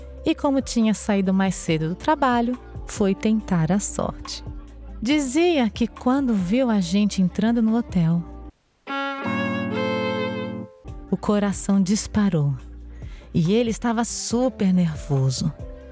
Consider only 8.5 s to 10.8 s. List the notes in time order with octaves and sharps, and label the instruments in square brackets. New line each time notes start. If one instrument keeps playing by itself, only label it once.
[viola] C#4
[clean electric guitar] G2 A#2 C#4 [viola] C#5
[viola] A4 C5